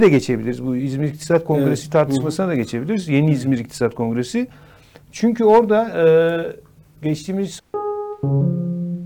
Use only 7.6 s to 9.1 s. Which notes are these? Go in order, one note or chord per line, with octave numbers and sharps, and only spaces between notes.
G#4
C#3
F3